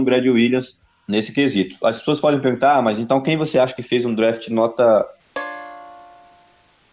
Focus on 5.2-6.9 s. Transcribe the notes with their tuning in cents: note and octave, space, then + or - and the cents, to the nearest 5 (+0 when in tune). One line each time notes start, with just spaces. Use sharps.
D4 +5 F4 +10 C#5 +0